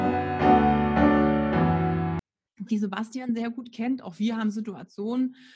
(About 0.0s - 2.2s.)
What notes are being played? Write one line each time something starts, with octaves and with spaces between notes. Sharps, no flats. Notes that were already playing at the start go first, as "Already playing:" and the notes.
Already playing: F#2 D3 B3
D2 D3 B3 F#4 A4
D2 D3 F#3 D4 A4
F#2 E3 B3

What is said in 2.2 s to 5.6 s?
die Sebastian sehr gut kennt. Auch wir haben Situationen,